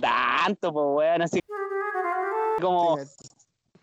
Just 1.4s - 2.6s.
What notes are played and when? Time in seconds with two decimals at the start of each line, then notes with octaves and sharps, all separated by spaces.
1.49 G#4
1.57 G4
1.69 G4
1.81 G#4
1.94 F#4
2.03 F4
2.12 F#4
2.23 G4
2.32 A4